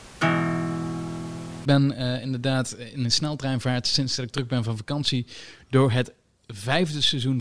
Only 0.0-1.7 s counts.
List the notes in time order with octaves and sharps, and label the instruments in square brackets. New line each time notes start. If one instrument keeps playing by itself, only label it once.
[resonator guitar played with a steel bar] G#2 B2 E3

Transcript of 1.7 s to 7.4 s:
ben uh, inderdaad in een sneltreinvaart sinds dat ik terug ben van vakantie door het vijfde seizoen